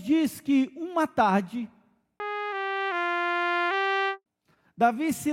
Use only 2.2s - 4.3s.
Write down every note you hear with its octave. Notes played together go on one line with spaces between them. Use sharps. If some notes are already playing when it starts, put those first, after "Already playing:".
Already playing: G#4
G4
F4
G4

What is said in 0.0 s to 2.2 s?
diz que uma tarde,